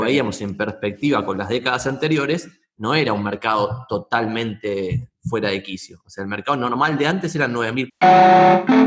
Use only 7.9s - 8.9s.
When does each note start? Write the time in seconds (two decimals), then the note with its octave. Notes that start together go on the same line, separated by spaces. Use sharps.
8.03 G3 F4 C#5 F#5
8.69 A3 C4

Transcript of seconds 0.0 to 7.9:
veíamos en perspectiva con las décadas anteriores, no era un mercado totalmente fuera de quicio. O sea, el mercado normal de antes eran 9.000